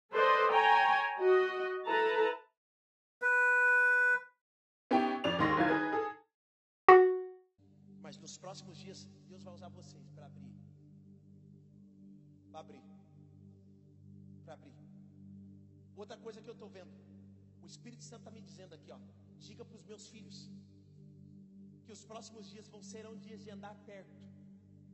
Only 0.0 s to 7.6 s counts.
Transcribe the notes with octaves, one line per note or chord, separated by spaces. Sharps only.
A4 B4 C5 D5 D#5
C#5 G5 G#5 A#5
F#4 D#5
E4 A4 B4 A5 A#5
B4
B3 C#4 D#4 G4 E5 G5
F2 C#4 D5 F7
D#2 D#3 G#3 C6 C#6 A#6
G1 D#3 F4 G#6
D#4 G#4 B4 G#6
G#4 A4
F#4